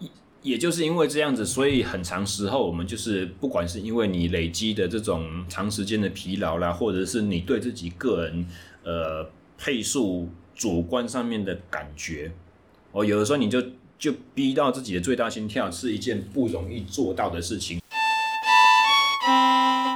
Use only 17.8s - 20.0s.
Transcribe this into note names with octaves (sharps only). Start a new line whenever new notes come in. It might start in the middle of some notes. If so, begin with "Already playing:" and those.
A5
A5 B5
C#6
C4 B5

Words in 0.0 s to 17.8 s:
也就是因为这样子，所以很长时候我们就是，不管是因为你累积的这种长时间的疲劳啦，或者是你对自己个人呃配速主观上面的感觉，哦，有的时候你就就逼到自己的最大心跳是一件不容易做到的事情。